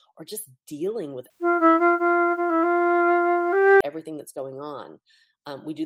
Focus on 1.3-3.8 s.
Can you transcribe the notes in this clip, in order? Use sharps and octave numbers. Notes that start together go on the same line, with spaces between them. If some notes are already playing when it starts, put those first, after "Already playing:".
F4
E4
F4
F4
F4
E4
F4
G4